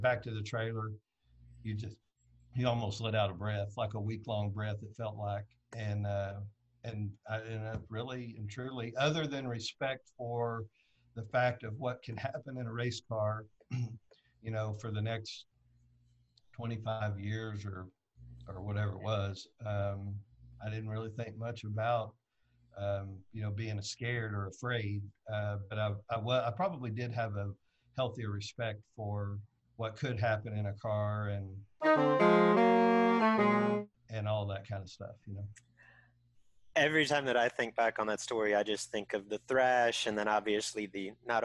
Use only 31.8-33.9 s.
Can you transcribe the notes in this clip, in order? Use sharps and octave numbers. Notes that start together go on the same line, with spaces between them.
D#4
D3 C4
F3 G#3
F#3 A#3
A3
A#2 F#3 G#3